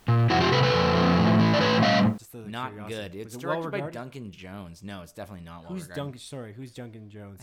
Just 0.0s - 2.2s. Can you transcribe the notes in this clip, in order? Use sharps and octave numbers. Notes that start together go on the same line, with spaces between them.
A#2
F2 E4 F#4
F4 G4
C3 A4 B4
A4 B4
F2
F3
A2
E3
D5
A2 B4 C#5
G3 D#5 F5